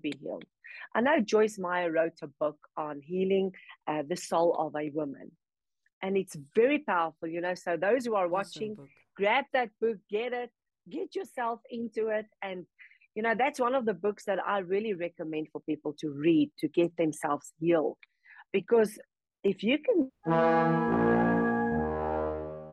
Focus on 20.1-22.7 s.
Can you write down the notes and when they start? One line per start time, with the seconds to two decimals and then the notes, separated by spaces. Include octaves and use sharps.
20.25 E3 A#3 G#5
20.86 A#1
21.69 D#2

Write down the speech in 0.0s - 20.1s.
be healed. I know Joyce Meyer wrote a book on healing uh, the soul of a woman. And it's very powerful you know so those who are watching grab that book get it get yourself into it. And you know that's one of the books that i really recommend for people to read to get themselves healed. Because if you can